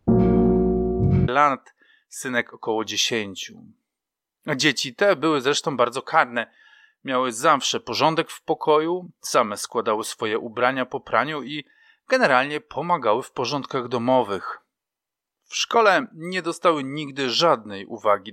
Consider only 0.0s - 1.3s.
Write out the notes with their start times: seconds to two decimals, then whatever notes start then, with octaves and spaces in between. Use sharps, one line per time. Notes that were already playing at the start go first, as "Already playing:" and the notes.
0.07 A#1 A#2 F#3 A#3
0.99 G#1 F#2 C#3